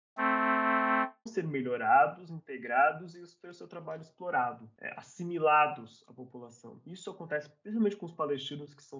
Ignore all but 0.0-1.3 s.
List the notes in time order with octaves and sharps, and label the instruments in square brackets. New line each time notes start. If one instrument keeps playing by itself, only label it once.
[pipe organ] A3 C4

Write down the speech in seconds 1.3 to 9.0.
ser melhorados, integrados e ter seu trabalho explorado, é, assimilados à população. Isso acontece principalmente com os palestinos que são